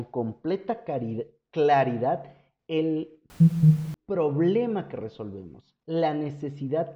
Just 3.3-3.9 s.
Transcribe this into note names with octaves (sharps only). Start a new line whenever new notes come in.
E3
D#3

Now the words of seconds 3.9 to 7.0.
problema que resolvemos, la necesidad